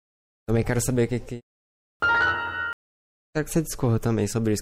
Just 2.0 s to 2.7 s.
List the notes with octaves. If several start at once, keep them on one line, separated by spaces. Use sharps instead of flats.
F6
A#5
A#6
F#6
E6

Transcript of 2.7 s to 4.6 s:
Quero que você discorra também sobre isso.